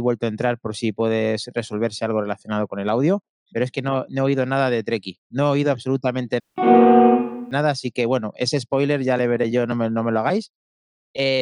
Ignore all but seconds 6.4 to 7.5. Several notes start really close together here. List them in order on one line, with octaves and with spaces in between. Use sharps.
F#4 A#3 B3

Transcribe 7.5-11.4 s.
nada, así que bueno, ese spoiler ya le veré yo, no me, no me lo hagáis. Eh,